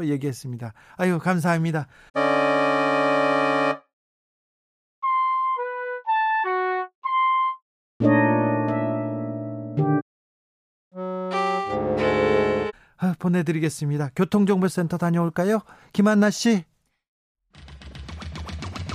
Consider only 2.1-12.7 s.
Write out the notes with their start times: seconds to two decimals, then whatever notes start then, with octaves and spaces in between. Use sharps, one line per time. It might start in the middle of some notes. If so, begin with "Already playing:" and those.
2.16 D3 C#4 D5 D#5
5.04 C6
5.57 B4
6.07 A5
6.44 F#4
7.05 C6
8.00 A#2 A3 D4 D#4 C#5 D#5
8.68 E5
9.77 D3 D#3 G4
10.94 F#3
11.31 G4
11.65 D2 G#2
11.97 G#3 A4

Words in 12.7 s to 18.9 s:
아, 보내드리겠습니다. 교통정보센터 다녀올까요? 김한나 씨.